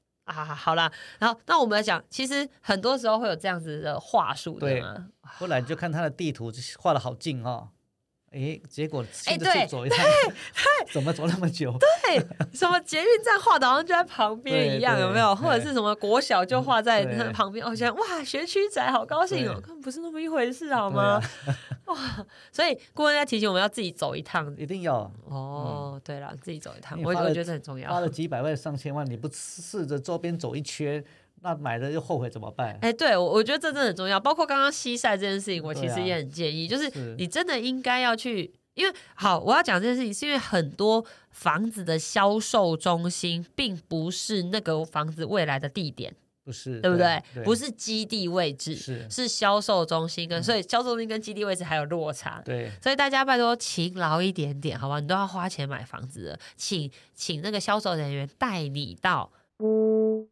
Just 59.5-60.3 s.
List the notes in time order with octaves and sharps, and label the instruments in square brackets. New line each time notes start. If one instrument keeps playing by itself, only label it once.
[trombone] A3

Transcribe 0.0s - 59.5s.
啊？好啦，然后那我们来讲，其实很多时候会有这样子的话术的对嘛。后来你就看他的地图画的好近哦，哎，结果哎，对对怎么走那么久？对，什么捷运站画的好像就在旁边一样，有没有？或者是什么国小就画在那旁边，我觉得哇，学区宅好高兴哦，根本不是那么一回事，好吗？哇，所以顾问在提醒我们要自己走一趟。一定要哦，对了，自己走一趟，我我觉得这很重要。花了几百万上千万，你不试着周边走一圈，那买了又后悔怎么办？哎，对我我觉得这真的很重要。包括刚刚西晒这件事情，我其实也很建议，就是是你真的应该要去。因为好，我要讲这件事情，是因为很多房子的销售中心并不是那个房子未来的地点，不是，对不对？对？不是基地位置，是是销售中心跟，所以销售中心跟基地位置还有落差。对，所以大家拜托勤劳一点点，好吧？你都要花钱买房子了，请请那个销售人员带你到